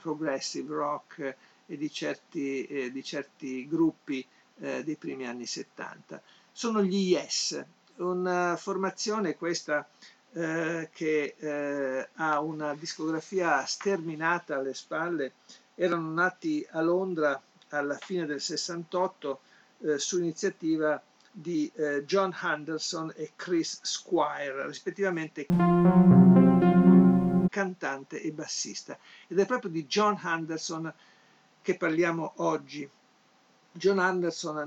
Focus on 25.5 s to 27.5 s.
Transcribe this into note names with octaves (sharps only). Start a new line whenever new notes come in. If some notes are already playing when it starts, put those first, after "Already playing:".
Already playing: F3
F4
F#3
C3
C4
F4
F#3